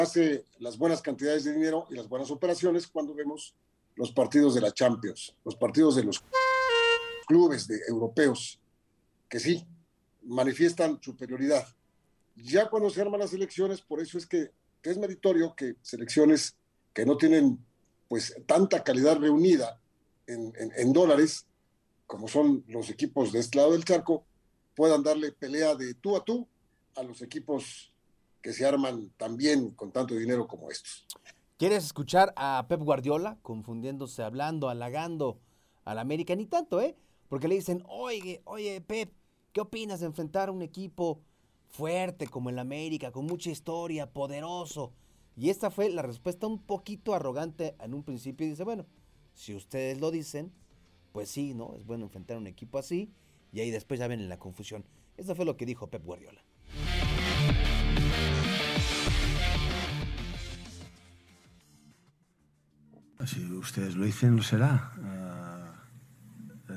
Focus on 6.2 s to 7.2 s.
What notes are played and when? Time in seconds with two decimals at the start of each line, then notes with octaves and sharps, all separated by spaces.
6.33 C5
6.69 A#4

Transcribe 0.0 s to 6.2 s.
hace las buenas cantidades de dinero y las buenas operaciones cuando vemos los partidos de la Champions, los partidos de los